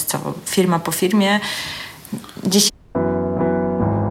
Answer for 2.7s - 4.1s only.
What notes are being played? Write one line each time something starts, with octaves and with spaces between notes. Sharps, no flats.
F#2 E3 B3
F#2 E3 B3
G#1 G#2 E3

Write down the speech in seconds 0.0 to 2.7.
co? Firma po firmie Gdzieś